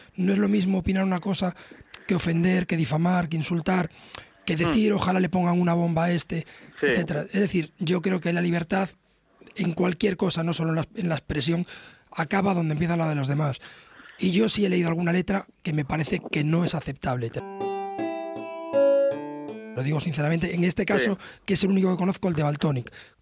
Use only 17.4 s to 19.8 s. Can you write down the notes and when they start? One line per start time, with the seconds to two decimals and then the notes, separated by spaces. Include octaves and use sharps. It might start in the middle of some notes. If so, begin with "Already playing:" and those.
Already playing: G3
17.60 G4
17.99 E4
18.36 E4
18.73 C#4
19.11 D3
19.48 A3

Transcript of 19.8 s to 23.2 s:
lo digo sinceramente. En este caso, que es el único que conozco, el de Baltonic.